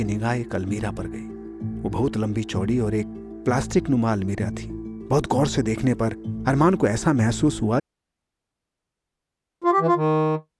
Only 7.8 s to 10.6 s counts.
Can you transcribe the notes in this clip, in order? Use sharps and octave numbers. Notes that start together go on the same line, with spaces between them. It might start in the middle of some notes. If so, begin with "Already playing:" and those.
F4
G4
E3
F4
D#3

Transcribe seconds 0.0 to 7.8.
निगाह एक अलमीरा पर गई। वो बहुत लंबी चौड़ी और एक प्लास्टिक नुमा अलमीरा थी। बहुत गौर से देखने पर अरमान को ऐसा महसूस हुआ